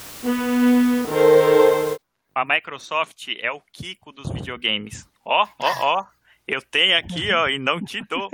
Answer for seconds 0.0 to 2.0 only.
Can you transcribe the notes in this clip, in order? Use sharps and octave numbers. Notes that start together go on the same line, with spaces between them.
B3
D#3 A4 A#4 C5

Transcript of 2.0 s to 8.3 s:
A Microsoft é o Kiko dos videogames. Ó, ó, ó. Eu tenho aqui, ó, e não te dou.